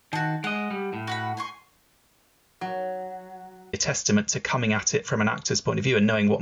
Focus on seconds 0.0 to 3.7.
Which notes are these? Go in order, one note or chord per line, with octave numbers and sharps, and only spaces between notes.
D#3 F#4 A5
G#3 D#5 F#5
G3
A2
F#4 F#5 B5
G#5 C6 C#6
F#3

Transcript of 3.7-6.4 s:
a testament to coming at it from an actor's point of view and knowing what